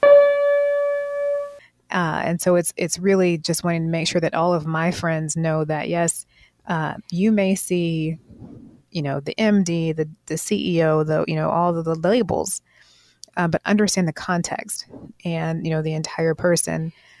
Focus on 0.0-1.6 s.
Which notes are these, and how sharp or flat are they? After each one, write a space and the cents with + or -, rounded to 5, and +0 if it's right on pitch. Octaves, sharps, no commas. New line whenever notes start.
D5 -45